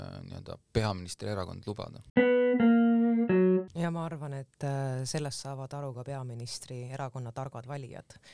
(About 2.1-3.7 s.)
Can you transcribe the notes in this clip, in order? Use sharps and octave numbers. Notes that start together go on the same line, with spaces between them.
B3
A#3
F#3